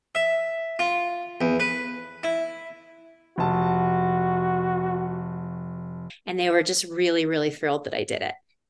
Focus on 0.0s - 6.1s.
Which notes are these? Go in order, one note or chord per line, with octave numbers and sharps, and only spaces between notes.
E5
F4
E2
B4
E4
F1 F#4 A5